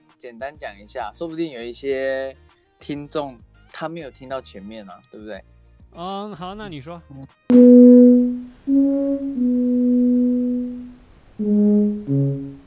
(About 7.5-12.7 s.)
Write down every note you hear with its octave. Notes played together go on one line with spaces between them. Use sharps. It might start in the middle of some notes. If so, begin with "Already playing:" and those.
Already playing: B3
C#4
B3
G#3
C#3